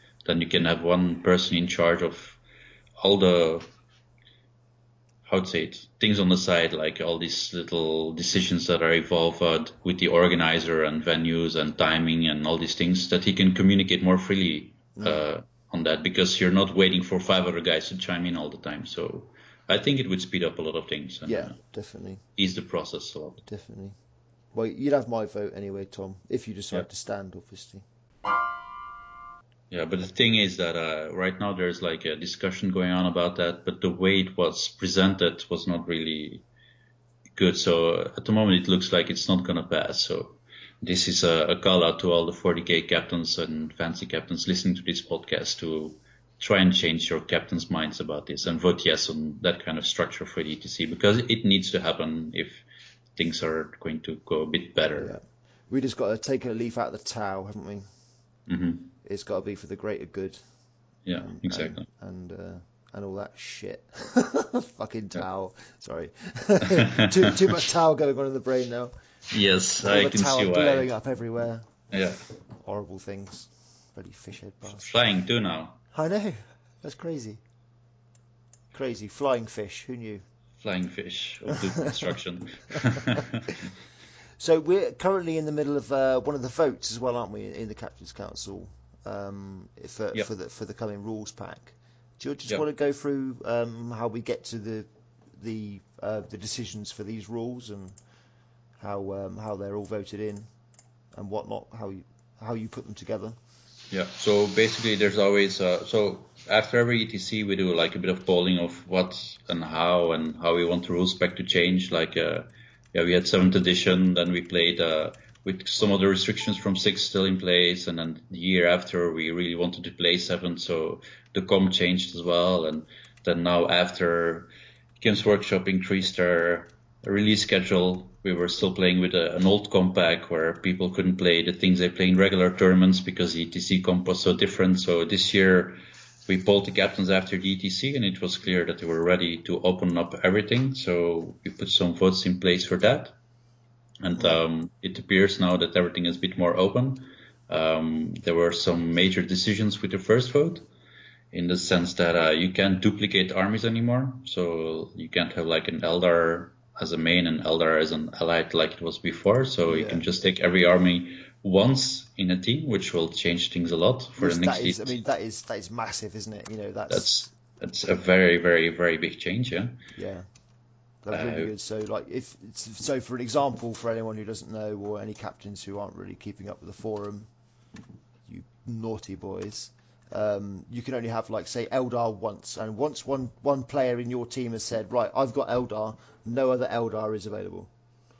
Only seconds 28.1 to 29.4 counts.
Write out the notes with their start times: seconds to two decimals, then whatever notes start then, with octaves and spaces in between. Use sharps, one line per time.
28.24 F5 B5 C6 D6 F6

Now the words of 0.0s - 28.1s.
then you can have one person in charge of all the how to say it things on the side, like all these little decisions that are involved with the organizer and venues and timing and all these things that he can communicate more freely uh, on that because you're not waiting for five other guys to chime in all the time. So. I think it would speed up a lot of things and Yeah, uh, definitely, ease the process a lot. definitely. Well, you'd have my vote anyway, Tom, if you decide Yeah. to stand, obviously.